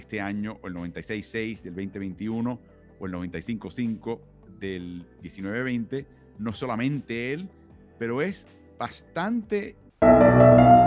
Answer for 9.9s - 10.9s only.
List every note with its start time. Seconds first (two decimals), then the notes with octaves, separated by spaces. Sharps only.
10.02 B1 E5
10.21 D5
10.28 B2
10.40 E5
10.52 B1
10.58 F5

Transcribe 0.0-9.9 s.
este año, o el 96-6 del 2021, o el 95-5 del 19-20. No solamente él, pero es bastante